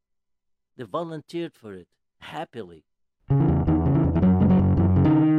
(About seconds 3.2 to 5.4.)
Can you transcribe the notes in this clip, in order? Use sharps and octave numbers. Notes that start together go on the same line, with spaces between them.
C#3
E3
E2
E2 D#3
C#3
E3
E2
E3
F#2 F#3
C#3 G#3
F#3
F#2
F#2 E3
C#3
D#3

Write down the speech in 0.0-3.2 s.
they volunteered for it happily,